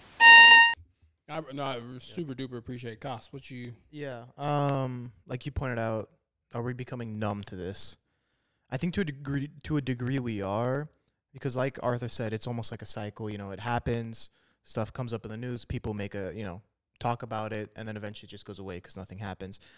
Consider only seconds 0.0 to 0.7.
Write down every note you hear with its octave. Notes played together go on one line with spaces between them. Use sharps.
A#5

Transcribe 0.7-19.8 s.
I, no, I super duper appreciate cost. What you? Yeah, um, like you pointed out, are we becoming numb to this? I think to a degree, to a degree, we are, because like Arthur said, it's almost like a cycle. You know, it happens, stuff comes up in the news, people make a you know talk about it and then eventually it just goes away because nothing happens